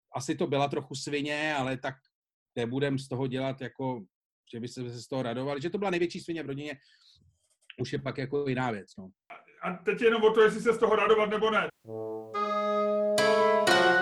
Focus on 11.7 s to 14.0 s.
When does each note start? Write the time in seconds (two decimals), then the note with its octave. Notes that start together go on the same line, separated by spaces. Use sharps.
11.86 A2
12.35 G#3 G#4
13.18 A3 E4
13.67 F3 F#3 F#4 F#5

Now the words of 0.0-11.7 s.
asi to byla trochu svině, ale tak nebudem z toho dělat jako že by se z toho radovali, že to byla největší svině v rodině, už je pak jako jiná věc. No. A teď jenom o to, jestli se z toho radovat nebo ne.